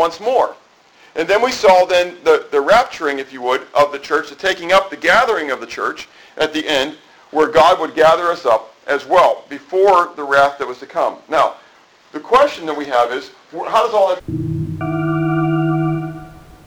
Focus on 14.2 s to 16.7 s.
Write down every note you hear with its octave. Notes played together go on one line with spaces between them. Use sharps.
G2 B2 D#3 E3
D#3 E4 F#5 D6 F6